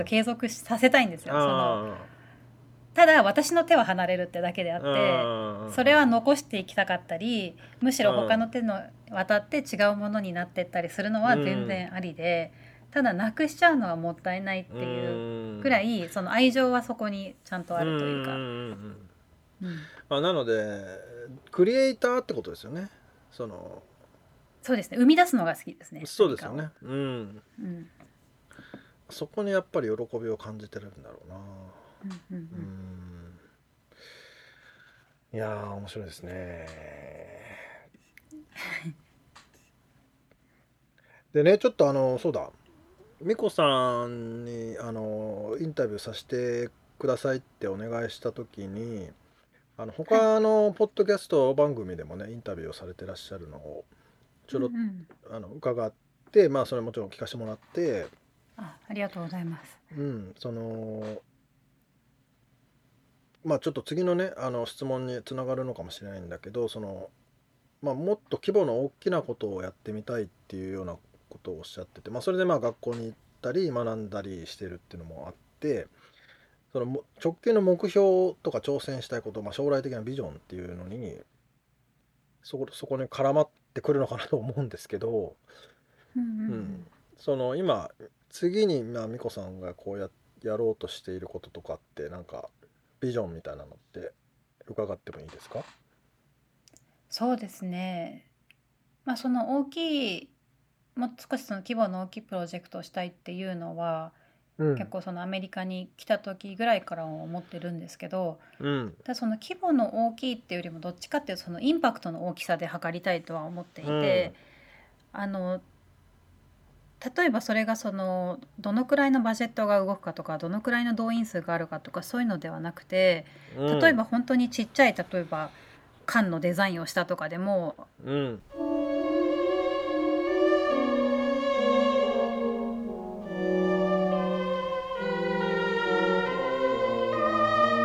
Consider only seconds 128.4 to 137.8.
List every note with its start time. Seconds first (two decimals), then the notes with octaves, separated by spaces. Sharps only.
128.55 D4 E4 C#5
128.98 D#4 F4
129.41 E4 F#4
129.84 D#4 F4
130.26 E4 F#4 D5
130.69 B3 C#4 C#5
131.55 A3 B3
131.98 G#3 A#3
132.41 G#3 A#3
132.83 F#3 G#3
133.26 E3 F#3 D5
134.11 C5
134.97 F3 G3 B4
135.41 A#4
135.83 E3 F#3
136.26 C3 C5
136.69 A#2
137.12 A2 D#5
137.55 A#2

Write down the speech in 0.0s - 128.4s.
と継続しさせたいんですよ。そのあただ私の手は離れるってだけであっーてそれは残していきたかったりむしろ他の手の渡って違うものになってったりするのは全然ありでただなくしちゃうのはもったいないっていうくらいいその愛情はそこにちゃんとあるというか。んんんうんまあ、なのでクリエイターってことですよね。そのそうですね生み出すのが好きですね。そうですよね。うん。を。うんそこにやっぱり喜びを感じてるんだろうな。うんうんううんん。いやー面白いですね。でねちょっとあのそうだ美子さんにあのインタビューさせてくださいってお願いした時にあの他のポッドキャスト番組でもねインタビューをされてらっしゃるのをちょろっうんうんあの伺ってまあそれもちろん聞かせてもらってあありがとうございます。うんそのまあちょっと次のねあの質問につながるのかもしれないんだけどその、まあ、もっと規模の大きなことをやってみたいっていうようなことをおっしゃってて、まあ、それでまあ学校に行ったり学んだりしてるっていうのもあってそのも直近の目標とか挑戦したいこと、まあ、将来的なビジョンっていうのにそこそこに絡まってくるのかなと思うんですけど。うんうんううんん、その今次にまあ美子さんがこうややろうとしていることとかってなんかビジョンみたいなのって伺ってもいいですか？そうですね。まあその大きいもう少しその規模の大きいプロジェクトをしたいっていうのは、うん。結構そのアメリカに来た時ぐらいから思ってるんですけどうん。ただその規模の大きいっていうよりもどっちかっていうとそのインパクトの大きさで測りたいとは思っていて、あの例えばそれがそのどのくらいのバジェットが動くかとかどのくらいの動員数があるかとかそういうのではなくてうん。例えば本当にちっちゃい例えば缶のデザインをしたとかでもうん。